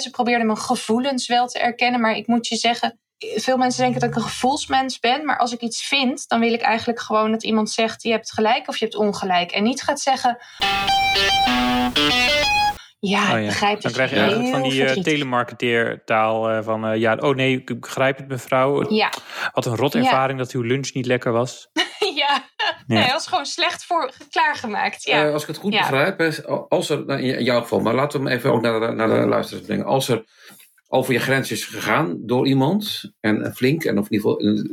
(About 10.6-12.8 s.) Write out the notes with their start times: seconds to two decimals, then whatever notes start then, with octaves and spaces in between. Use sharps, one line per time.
10.63 G3
10.89 G5
11.15 G3
11.29 G5
11.47 B2
11.97 D3
12.11 B3
12.28 D4
12.43 G#5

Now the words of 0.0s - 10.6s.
ze probeerden mijn gevoelens wel te erkennen. Maar ik moet je zeggen, veel mensen denken dat ik een gevoelsmens ben. Maar als ik iets vind, dan wil ik eigenlijk gewoon dat iemand zegt: je hebt gelijk of je hebt ongelijk. En niet gaat zeggen: